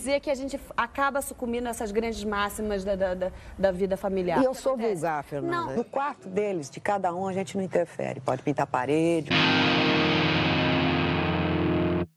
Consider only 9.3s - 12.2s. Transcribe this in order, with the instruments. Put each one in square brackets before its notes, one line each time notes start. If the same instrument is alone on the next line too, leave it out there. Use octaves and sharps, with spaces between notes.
[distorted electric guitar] F2 D#3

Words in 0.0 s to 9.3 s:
dizer que a gente acaba sucumbindo a essas grandes máximas da, da, da, da vida familiar. E eu sou vulgar, Fernanda. Não. No quarto deles, de cada um, a gente não interfere. Pode pintar a parede,